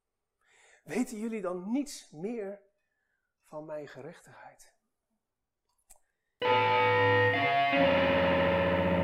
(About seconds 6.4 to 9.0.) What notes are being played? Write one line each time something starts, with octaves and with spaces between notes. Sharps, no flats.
B4 A5
C#4 F5
F2 C#4